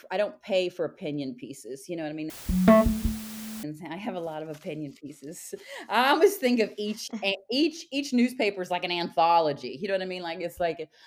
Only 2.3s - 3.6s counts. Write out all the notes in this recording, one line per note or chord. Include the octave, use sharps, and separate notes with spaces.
F#3
A3
A3
A3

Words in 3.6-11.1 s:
And i have a lot of opinion pieces. I always think of each each each newspaper is like an anthology you know what i mean? Like it's like